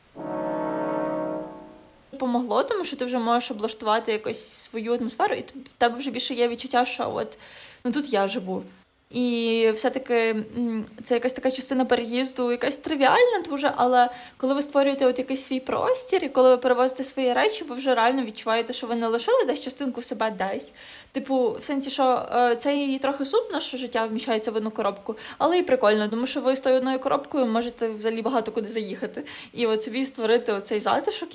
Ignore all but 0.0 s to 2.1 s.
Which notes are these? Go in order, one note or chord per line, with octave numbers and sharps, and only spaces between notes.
D3 E3 F#3 A3 C#4 D#4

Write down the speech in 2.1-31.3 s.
помогло, тому що ти вже можеш облаштувати якусь свою атмосферу, і в тебе вже більше є відчуття, що от ну тут я живу. І все-таки це якась така частина переїзду, якась тривіальна дуже, але коли ви створюєте от якийсь свій простір, і коли ви перевозите свої речі, ви вже реально відчуваєте, що ви не лишили десь частинку себе десь. Типу, в сенсі, що е, це і трохи сумно, що життя вміщається в одну коробку, але і прикольно, тому що ви з тою одною коробкою можете взагалі багато куди заїхати. І от собі створити оцей затишок